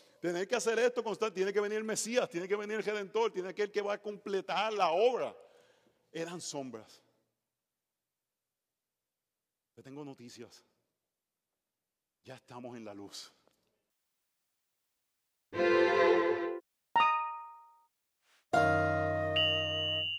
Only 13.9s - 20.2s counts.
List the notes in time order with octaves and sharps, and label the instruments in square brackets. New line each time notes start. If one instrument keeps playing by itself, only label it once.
[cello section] F4 G4 A4 B4 C5
[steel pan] A#5 D#6
[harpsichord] F#2 D#3 F4 [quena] D#5 [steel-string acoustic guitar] F5
[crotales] F7 F#7